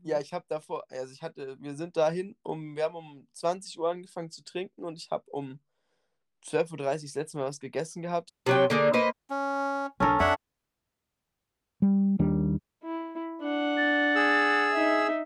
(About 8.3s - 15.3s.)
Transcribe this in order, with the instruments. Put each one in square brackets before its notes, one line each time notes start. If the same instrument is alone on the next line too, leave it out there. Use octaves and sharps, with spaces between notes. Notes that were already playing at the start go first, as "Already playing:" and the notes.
[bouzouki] C3 F#3 G5
D3 A#3 G#4
A#3 B4 C5 D#5
[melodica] C#4
[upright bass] B1 D4 [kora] C#4 A4 A#4
[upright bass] F2 [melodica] D4 E5 F#5 [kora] C#5
[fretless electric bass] G3
D#2 D#3 G3 D4
[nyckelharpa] E4
D4 F#5
[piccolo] A6
[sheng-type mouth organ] G#4 E6
[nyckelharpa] D#4 E5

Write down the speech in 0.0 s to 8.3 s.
ja, ich habe davor, also ich hatte, wir sind dahin, um, wir haben um 20 Uhr angefangen zu trinken und ich habe um 12.30 Uhr das letzte Mal was gegessen gehabt.